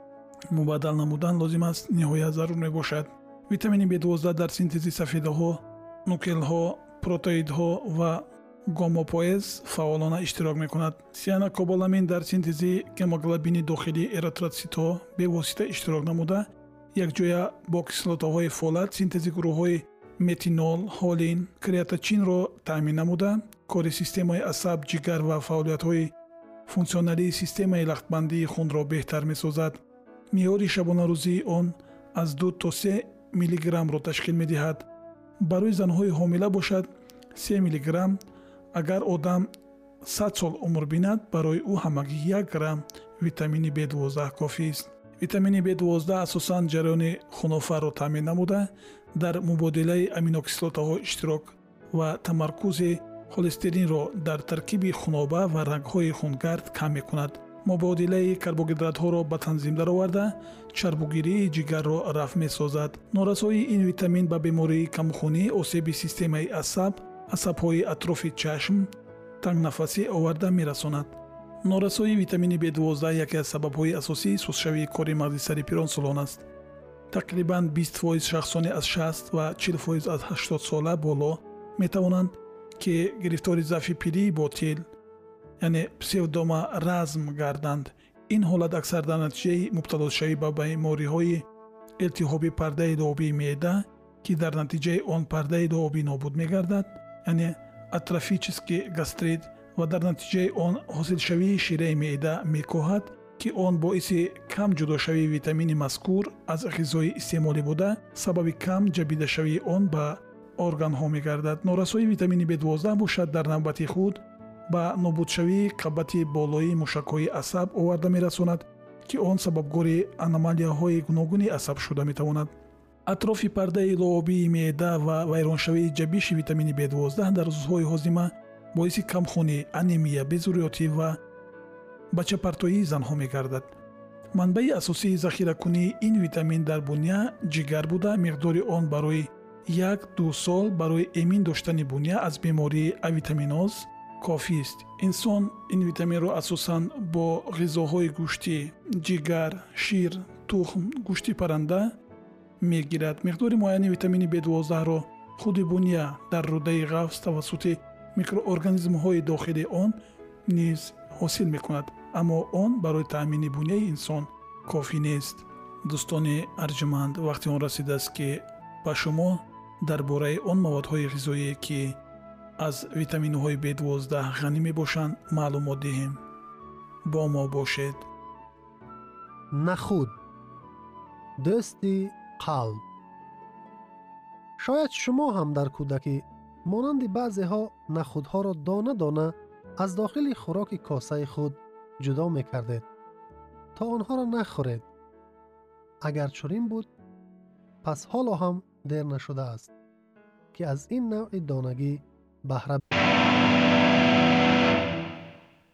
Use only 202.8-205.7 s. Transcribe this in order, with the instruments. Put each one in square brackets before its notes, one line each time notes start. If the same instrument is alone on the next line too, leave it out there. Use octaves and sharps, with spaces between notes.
[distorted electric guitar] E2 G2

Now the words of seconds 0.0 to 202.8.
мубаддал намудан лозим аст. Ниҳоят зарур мебошад. Витамини б12 дар синтези сафедаҳо нукелҳо протеидҳо ва гомопоэз фаъолона иштирок мекунад. Сианакобаламин дар синтези гемоглобини дохили эритроцитҳо бевосита иштирок намуда якҷоя бо кислотаҳои фолат синтези гурӯҳҳои метинол ҳолин креаточинро таъмин намуда. Кори системаи асаб ҷигар ва фаъолиятҳои функсионалии системаи лахтбандии хунро беҳтар месозад. Меъёри шабонарӯзии он аз ду то се миллиграммро ташкил медиҳад. Барои занҳои ҳомила бошад се миллиграмм агар одам сад сол умр бинад барои ӯ ҳамагӣ як грамм витамини б12 кофист витамини б12 асосан ҷараёни хунофаро таъмин намуда дар мубодилаи аминокислотаҳо иштирок ва тамаркузи холестеринро дар таркиби хуноба ва рагҳои хунгард кам мекунад. Мубодилаи карбогидратҳоро ба танзим дароварда чарбугирии ҷигарро рафъ месозад. Норасоии ин витамин ба бемории камухунӣ осеби системаи асаб асабҳои атрофи чашм тангнафасӣ оварда мерасонад норасоии витамини б12 яке аз сабабҳои асосии сустшавии кори мағзи сари пиронсолон аст. тақрибан 20 фоиз шахсоне аз 60 ва 40 фоиз аз 80 сола боло метавонанд ки гирифтори заъфи пирии ботил яъне псевдома разм гарданд. ин ҳолат аксар дар натиҷаи мубталошавӣ ба бемориҳои илтиҳоби пардаи дуобии меъда ки дар натиҷаи он пардаи дуобӣ нобуд мегардад яъне атрофический гастрит ва дар натиҷаи он ҳосилшавии шираи меъда мекоҳад ки он боиси кам ҷудошавии витамини мазкур аз ғизои истеъмолӣ буда сабаби кам ҷабидашавии он ба органҳо мегардад. Норасоии витамини б12 бошад дар навбати худ ба нобудшавии қабати болоии мушакҳои асаб оварда мерасонад ки он сабабгори аномалияҳои гуногуни асаб шуда метавонад. Атрофи пардаи лообии меъда ва вайроншавии ҷабиши витамини б12 дар зузҳои ҳозима боиси камхунӣ анемия безурётӣ ва бачапартоии занҳо мегардад. Манбаи асосии захиракунии ин витамин дар буня ҷигар буда. Миқдори он барои як ду сол барои эмин доштани буня аз бемории авитаминоз кофист инсон ин витаминро асосан бо ғизоҳои гӯшти ҷигар шир тухм гӯшти парранда мегирад. Миқдори муайяни витамини б12ро худи буня дар рӯдаи ғафз тавассути микроорганизмҳои дохили он низ ҳосил мекунад аммо он барои таъмини буняи инсон кофӣ нест. Дӯстони арҷуманд вақти он расидааст ки ба шумо дар бораи он маводҳои ғизоие ки аз витаминҳои б12 ғанӣ мебошанд маълумот диҳем. Бо мо бошед. Нахуд. Дӯсти қалб. Шояд шумо ҳам дар кӯдакӣ монанди баъзеҳо нахудҳоро дона дона аз дохили хӯроки косаи худ ҷудо мекардед то онҳоро нахӯред агар чунин буд пас ҳоло ҳам дер нашудааст ки аз ин навъи донагӣ баҳра